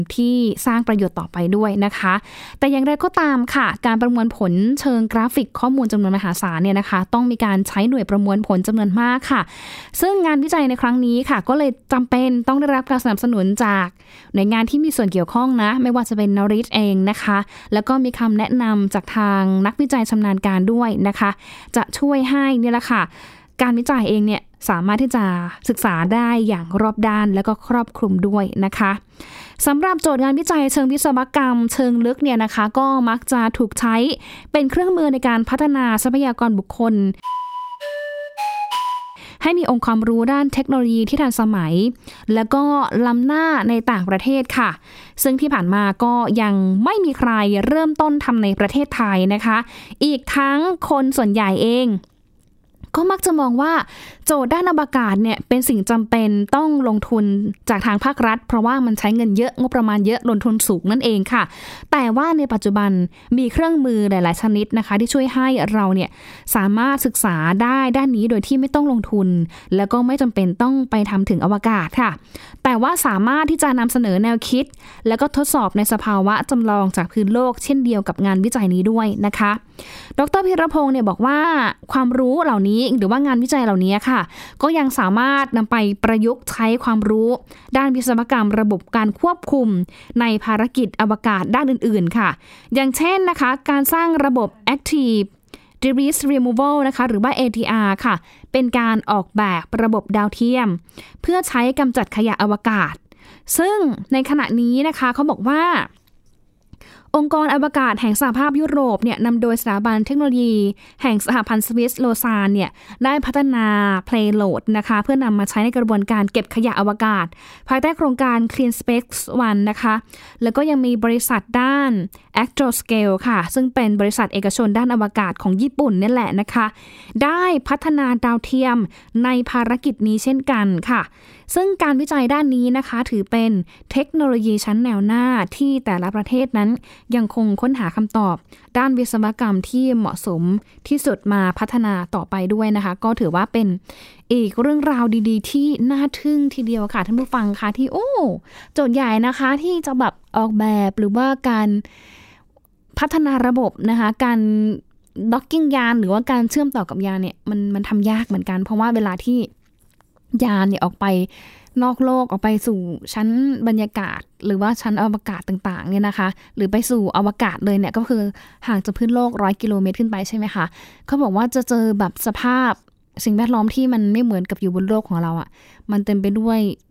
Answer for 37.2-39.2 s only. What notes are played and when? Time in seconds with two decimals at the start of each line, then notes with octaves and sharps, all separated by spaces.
37.23 B5
37.80 D5
38.37 G#5
38.71 B5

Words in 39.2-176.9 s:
ให้มีองค์ความรู้ด้านเทคโนโลยีที่ทันสมัยและก็ล้ำหน้าในต่างประเทศค่ะซึ่งที่ผ่านมาก็ยังไม่มีใครเริ่มต้นทำในประเทศไทยนะคะอีกทั้งคนส่วนใหญ่เองก็มักจะมองว่าโจทย์ด้านอวกาศเนี่ยเป็นสิ่งจำเป็นต้องลงทุนจากทางภาครัฐ เพราะว่ามันใช้เงินเยอะงบประมาณเยอะลงทุนสูงนั่นเองค่ะแต่ว่าในปัจจุบันมีเครื่องมือหลาย ๆ ชนิดนะคะ ที่ช่วยให้เราเนี่ยสามารถศึกษาได้ด้านนี้โดยที่ไม่ต้องลงทุนแล้วก็ไม่จำเป็นต้องไปทำถึงอวกาศค่ะแต่ว่าสามารถที่จะนำเสนอแนวคิดแล้วก็ทดสอบในสภาวะจำลองจากพื้นโลก เช่นเดียวกับงานวิจัยนี้ด้วยนะคะดรพิรพงศ์เนี่ยบอกว่าความรู้เหล่านี้หรือว่างานวิจัยเหล่านี้ค่ะก็ยังสามารถนำไปประยุกต์ใช้ความรู้ด้านวิศวกรรมระบบการควบคุมในภารกิจอวกาศด้านอื่น ๆ ค่ะ อย่างเช่นนะคะ การสร้างระบบ Active debris removal นะคะหรือว่า ATR ค่ะ เป็นการออกแบบระบบดาวเทียมเพื่อใช้กำจัดขยะอวกาศซึ่งในขณะนี้นะคะเขาบอกว่าองค์กรอวกาศแห่งสหภาพยุโรปเนี่ยนำโดยสถาบันเทคโนโลยีแห่งสหพันธ์สวิสโลซานเนี่ยได้พัฒนาเพลย์โหลดนะคะ เพื่อนำมาใช้ในกระบวนการเก็บขยะอวกาศ ภายใต้โครงการ Clean Space One นะคะ แล้วก็ยังมีบริษัทด้าน Astroscale ค่ะ ซึ่งเป็นบริษัทเอกชนด้านอวกาศของญี่ปุ่นนี่แหละนะคะ ได้พัฒนาดาวเทียมในภารกิจนี้เช่นกันค่ะซึ่งการวิจัยด้านนี้นะคะ ถือเป็นเทคโนโลยีชั้นแนวหน้าที่แต่ละประเทศนั้นยังคงค้นหาคำตอบด้านวิศวกรรมที่เหมาะสมที่สุดมาพัฒนาต่อไปด้วยนะคะ ก็ถือว่าเป็นอีกเรื่องราวดีๆ ที่น่าทึ่งทีเดียวค่ะท่านผู้ฟังคะที่โอ้โจทย์ใหญ่นะคะที่จะแบบออกแบบหรือว่าการพัฒนาระบบนะคะ การด็อกกิ้งยานหรือว่าการเชื่อมต่อกับยานเนี่ยมันมันทำยากเหมือนกัน เพราะว่าเวลาที่ยานเนี่ยออกไปนอกโลกออกไปสู่ชั้นบรรยากาศ หรือว่าชั้นอวกาศต่างๆเนี่ยนะคะ หรือไปสู่อวกาศเลยเนี่ยก็คือห่างจากพื้นโลกร้อยกิโลเมตรขึ้นไปใช่ไหมคะเขาบอกว่าจะเจอแบบสภาพสิ่งแวดล้อมที่มันไม่เหมือนกับอยู่บนโลกของเราอะ่ะมันเต็มไปด้วย